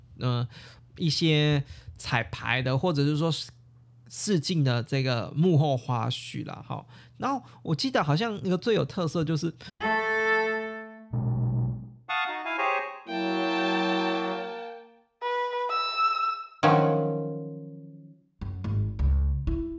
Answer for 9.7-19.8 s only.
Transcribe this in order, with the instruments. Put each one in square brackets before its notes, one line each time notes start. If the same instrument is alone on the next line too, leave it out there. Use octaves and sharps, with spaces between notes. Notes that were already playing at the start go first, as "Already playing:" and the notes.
[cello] A3 A4
[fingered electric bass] A#1 B2 G#3
[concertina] F5 F#5 A5 C#6 D#6
D#4 F#4
E4 F5 G#5
G4 G#4 C5 C#5 G#5 A#5
[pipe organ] F#3 [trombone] A#3 [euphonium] E4 [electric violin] G5 A5
[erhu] B4
E6
[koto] D#3 F3 F#3 C#4
[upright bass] F#2
G#1
C#2
E4